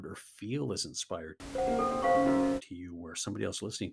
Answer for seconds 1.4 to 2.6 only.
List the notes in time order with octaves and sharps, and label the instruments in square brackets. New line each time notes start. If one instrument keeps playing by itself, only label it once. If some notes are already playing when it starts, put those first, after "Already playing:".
Already playing: [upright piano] C#4
[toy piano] C5 F#5
[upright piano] A#3
[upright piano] C4 [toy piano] A4
[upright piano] C4
[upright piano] C4 [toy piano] C5 F5 A#5 C#6
[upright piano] C#3
[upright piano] F#2 [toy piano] A4